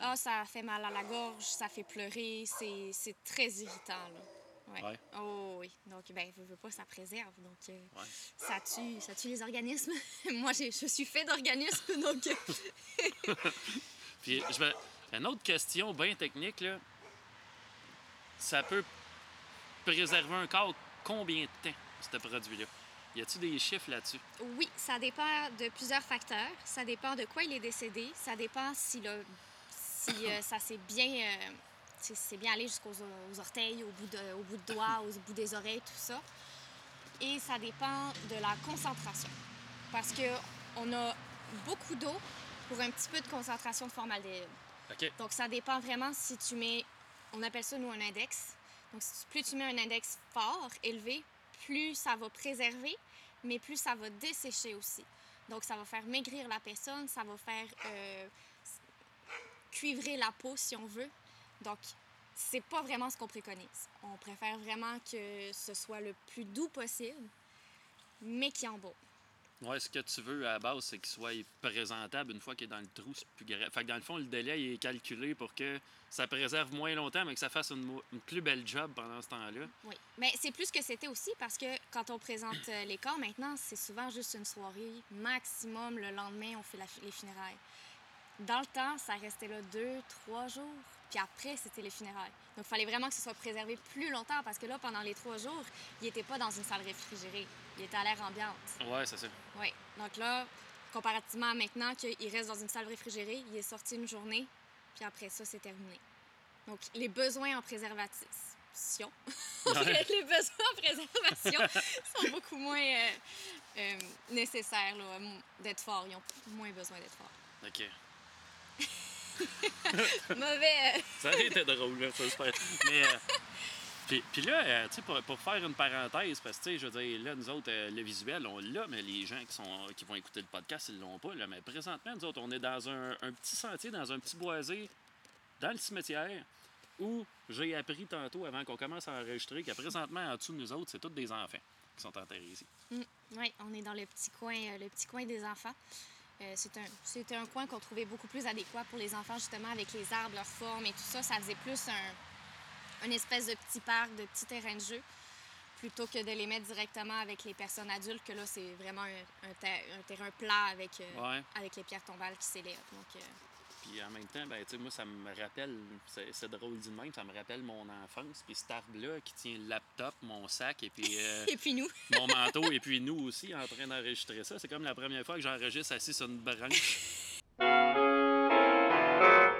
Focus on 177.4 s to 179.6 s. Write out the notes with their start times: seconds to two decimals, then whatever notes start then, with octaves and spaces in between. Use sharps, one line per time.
177.61 C#3 B3 F#4 F5
177.94 C#4 G#4
178.49 A#3 C4 C#4 E4 F4 A4
178.89 B2 D3 E3 B3 F4
179.20 A#2 F3 F#3 G#3 A#3 B3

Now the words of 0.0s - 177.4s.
Ah, ça fait mal à la gorge, ça fait pleurer, c'est très irritant, là. Ouais. Ouais. Oh oui. Donc, ben, veux, veux pas, ça préserve. Donc, euh, Ouais. ça, tue, ça tue les organismes. Moi, je suis fait d'organismes, donc... euh, Puis, je vais... une autre question bien technique, là. Ça peut préserver un corps combien de temps, ce produit-là? Y a-tu des chiffres là-dessus? Oui, ça dépend de plusieurs facteurs. Ça dépend de quoi il est décédé. Ça dépend si, le, si euh, ça s'est bien, euh, si c'est bien allé jusqu'aux aux orteils, au bout, de, au bout de doigts, au bout des oreilles, tout ça. Et ça dépend de la concentration. Parce que on a beaucoup d'eau pour un petit peu de concentration de formaldéhyde. OK. Donc, ça dépend vraiment si tu mets, on appelle ça, nous, un index. Donc, plus tu mets un index fort, élevé, plus ça va préserver, mais plus ça va dessécher aussi. Donc, ça va faire maigrir la personne, ça va faire euh, cuivrer la peau, si on veut. Donc, c'est pas vraiment ce qu'on préconise. On préfère vraiment que ce soit le plus doux possible, mais qui beau. Ouais, ce que tu veux à la base, c'est qu'il soit présentable une fois qu'il est dans le trou, c'est plus grave. Fait que dans le fond, le délai est calculé pour que ça préserve moins longtemps, mais que ça fasse une, une plus belle job pendant ce temps-là. Oui, mais c'est plus que c'était aussi parce que quand on présente euh, les corps maintenant, c'est souvent juste une soirée. Maximum, le lendemain, on fait la- les funérailles. Dans le temps, ça restait là deux, trois jours. Puis après, c'était les funérailles. Donc, il fallait vraiment que ce soit préservé plus longtemps parce que là, pendant les trois jours, il n'était pas dans une salle réfrigérée. Il était à l'air ambiante. Ouais, c'est ça. Oui. Donc là, comparativement à maintenant qu'il reste dans une salle réfrigérée, il est sorti une journée, puis après ça, c'est terminé. Donc, les besoins en préservation, Ouais. les besoins en préservation sont beaucoup moins euh, euh, nécessaires d'être forts. Ils ont moins besoin d'être forts. OK. Mauvais. euh, Ça a été drôle, là, ça, j'espère. Mais. euh, puis, puis là, euh, tu sais, pour, pour faire une parenthèse, parce que, tu sais, je veux dire, là, nous autres, euh, le visuel, on l'a, mais les gens qui, sont, qui vont écouter le podcast, ils l'ont pas. Là. Mais présentement, nous autres, on est dans un, un petit sentier, dans un petit boisé, dans le cimetière, où j'ai appris tantôt, avant qu'on commence à enregistrer, que présentement, en dessous de nous autres, c'est tous des enfants qui sont enterrés ici. Oui, on est dans le petit coin, euh, le petit coin des enfants. Euh, un, c'était un coin qu'on trouvait beaucoup plus adéquat pour les enfants, justement, avec les arbres, leurs formes et tout ça. Ça faisait plus un, une espèce de petit parc, de petit terrain de jeu, plutôt que de les mettre directement avec les personnes adultes, que là, c'est vraiment un, un ter- un terrain plat avec, euh, Ouais. avec les pierres tombales qui s'élèvent. Donc, euh, Puis en même temps, ben, tu sais, moi, ça me rappelle, c'est drôle du même, ça me rappelle mon enfance. Puis cet arbre-là qui tient le laptop, mon sac, et puis euh, Et puis nous. mon manteau, et puis nous aussi en train d'enregistrer ça. C'est comme la première fois que j'enregistre assis sur une branche.